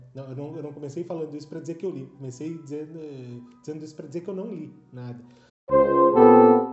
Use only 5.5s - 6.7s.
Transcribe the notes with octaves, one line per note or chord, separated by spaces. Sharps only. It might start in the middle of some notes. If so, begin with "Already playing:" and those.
C#2 C5
A#2 B3 C4 G4 A4